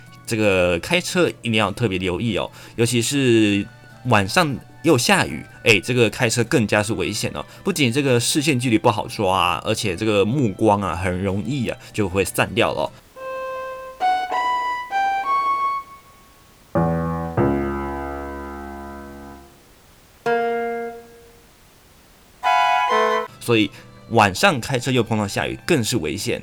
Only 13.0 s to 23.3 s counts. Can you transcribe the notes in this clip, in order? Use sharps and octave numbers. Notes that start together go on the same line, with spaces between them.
C5
F#5
B5
G5
C#6
E2
C#2
A#3
F5 F#5 G#5 B5
A3 B4 C6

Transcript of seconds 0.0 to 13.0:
这个开车一定要特别留意哦，尤其是晚上。又下雨，哎、欸，这个开车更加是危险哦。不仅这个视线距离不好抓，而且这个目光啊很容易啊就会散掉了。